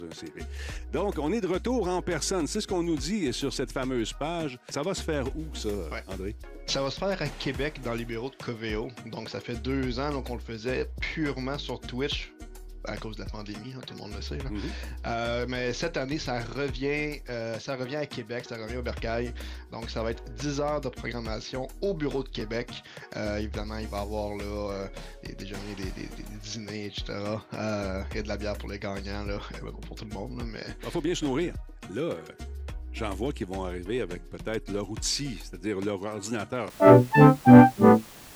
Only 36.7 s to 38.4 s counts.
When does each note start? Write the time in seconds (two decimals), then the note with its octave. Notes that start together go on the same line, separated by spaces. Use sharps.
36.81 B2 G3 D4 E5
37.14 D3 A3 C4 A5
37.47 B2 B3 D4 G5
37.80 A2 G3 B3 D4